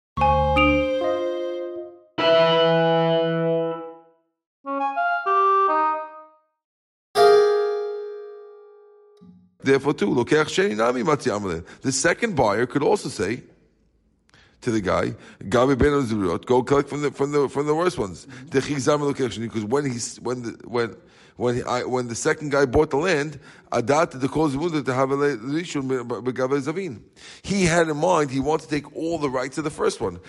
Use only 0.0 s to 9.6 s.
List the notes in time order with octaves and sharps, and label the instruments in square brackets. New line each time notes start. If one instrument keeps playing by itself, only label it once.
[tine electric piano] D2 [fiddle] C5 [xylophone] G#5 C#6
[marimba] D4 [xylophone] D#6 D7 F7
[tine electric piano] F4 D#5
[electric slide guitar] E4 B4 E5
[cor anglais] C#4
G#5
F5
G4
D#4
[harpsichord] G4 G#4 A#4 F5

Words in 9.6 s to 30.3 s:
Therefore, too, the second buyer could also say to the guy, go collect from the from the from the worst ones. Because when he's when the when when I, when the second guy bought the land, adat the cause to have a He had in mind he wanted to take all the rights of the first one,